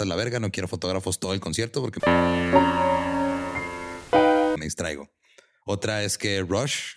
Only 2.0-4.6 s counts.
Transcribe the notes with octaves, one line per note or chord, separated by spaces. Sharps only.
F2 D5
C#4 A#5
C7
D#4 B4 F5 G5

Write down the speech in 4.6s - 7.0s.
me distraigo. Otra es que Rush,